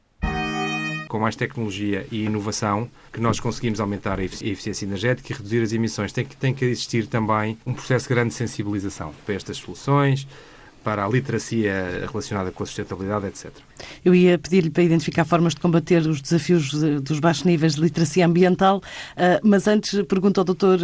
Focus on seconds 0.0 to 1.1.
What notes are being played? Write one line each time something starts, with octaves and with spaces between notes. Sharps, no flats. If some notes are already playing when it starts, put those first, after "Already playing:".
D#3 A3 G4 D#5 F#5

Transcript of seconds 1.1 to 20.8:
com mais tecnologia e inovação que nós conseguimos aumentar a eficiência energética e reduzir as emissões. Tem que, tem que existir também um processo de grande sensibilização para estas soluções, para a literacia relacionada com a sustentabilidade, etc. Eu ia pedir-lhe para identificar formas de combater os desafios dos baixos níveis de literacia ambiental, ah, mas antes pergunto ao Dr.